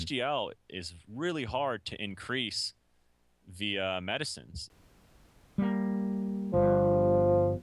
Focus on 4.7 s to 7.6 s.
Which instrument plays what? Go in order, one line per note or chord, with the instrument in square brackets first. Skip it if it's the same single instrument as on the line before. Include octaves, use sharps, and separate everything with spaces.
[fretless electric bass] G3 A#3
[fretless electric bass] G1 G2 [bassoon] F3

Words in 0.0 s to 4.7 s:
HDL is really hard to increase via medicines.